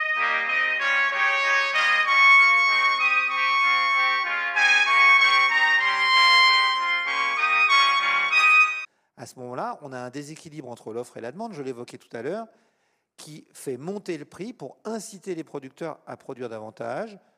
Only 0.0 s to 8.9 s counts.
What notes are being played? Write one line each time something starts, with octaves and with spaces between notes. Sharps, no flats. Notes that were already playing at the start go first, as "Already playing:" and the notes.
Already playing: D#5
G3 A#3 D#4 G4
C4 D#4 G4 D#5
G3 C#4 F4 C#5
G#3 D#4 G4 C#5
G#3 D#4 G4
G3 A#3 F4 D#5
G3 C#4 F4 C#6
A#3 F4
G#3 C4 D#4
C4 G4 D#6
C4 G4 C#6
C4 F4
C4
G4
G#3 C#4 F4
C4 D#4 G4 G#5
A#3 D#4 G4 C#6
G3 C4 G4 C#6
C4 D#4 G4 A#5
G3 C#4 G4 C6
A#3 C#4 F4
G#3 D#4 G4
C4 F4
A#3 C#4 G4 C#6
A#3 D#4 G4 D#6
G3 C#4 F4 C#6
G3 A#3 C#4 F4 C#6
G#3 D#4 G4 D#6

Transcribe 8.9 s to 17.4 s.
À ce moment-là, on a un déséquilibre entre l'offre et la demande, je l'évoquais tout à l'heure, qui fait monter le prix pour inciter les producteurs à produire davantage,